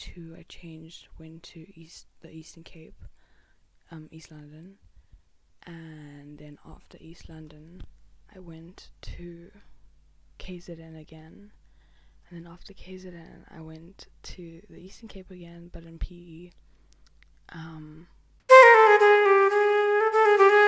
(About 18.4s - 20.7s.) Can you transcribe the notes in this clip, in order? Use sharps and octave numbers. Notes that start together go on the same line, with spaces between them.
C5
A#4
A4
G#4
G#4
G4
G#4
A4
A4
G#4
G4
G#4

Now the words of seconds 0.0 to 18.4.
two, I changed, went to East the Eastern Cape, um, East London, and then after East London, I went to KZN again. And then after KZN, I went to the Eastern Cape again, but in PE. Um,